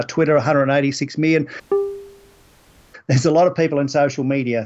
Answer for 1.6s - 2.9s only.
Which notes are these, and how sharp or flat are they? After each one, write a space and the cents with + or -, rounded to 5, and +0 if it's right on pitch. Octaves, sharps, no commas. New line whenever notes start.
G4 +30